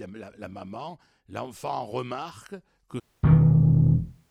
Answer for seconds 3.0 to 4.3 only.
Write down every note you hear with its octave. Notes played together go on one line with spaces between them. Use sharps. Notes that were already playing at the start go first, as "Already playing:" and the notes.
E1 D#3 E3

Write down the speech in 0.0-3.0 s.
la- la maman, l'enfant remarque que